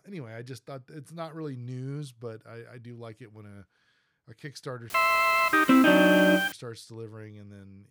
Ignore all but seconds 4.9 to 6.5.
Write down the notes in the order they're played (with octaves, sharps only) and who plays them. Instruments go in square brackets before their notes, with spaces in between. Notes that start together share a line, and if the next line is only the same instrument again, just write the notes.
[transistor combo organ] E5 C6
D#4 G4
[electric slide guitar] C4 [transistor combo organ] E4
[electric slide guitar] F#3 D4 D#4 [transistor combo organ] G5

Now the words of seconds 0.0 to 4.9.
anyway, I just thought it's not really news, but I, I do like it when a a Kickstarter